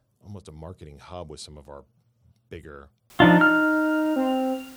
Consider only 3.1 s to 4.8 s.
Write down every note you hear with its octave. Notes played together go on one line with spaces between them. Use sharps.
F3 D4 D#4 F4
F6
C4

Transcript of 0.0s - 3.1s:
almost a marketing hub with some of our bigger